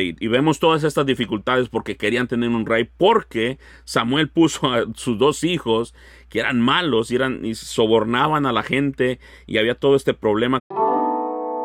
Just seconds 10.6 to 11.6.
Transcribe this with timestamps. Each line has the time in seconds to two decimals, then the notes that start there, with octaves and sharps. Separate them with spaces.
10.70 G3
10.76 A3
10.82 D4
10.87 B3
10.93 D#4